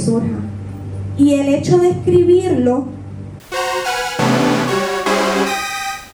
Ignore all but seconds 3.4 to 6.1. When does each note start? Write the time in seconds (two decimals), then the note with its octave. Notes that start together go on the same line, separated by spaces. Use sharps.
3.52 F#4 C5 A#5
3.84 B4 F#5 G#5 F6
4.19 C3 E3 A3 B3 C#4 D4
4.67 G3 F#4 C#5
5.06 G3 C#4 E4 F#4 G#4 C5
5.46 G5 D#6 A#6 B6 D#7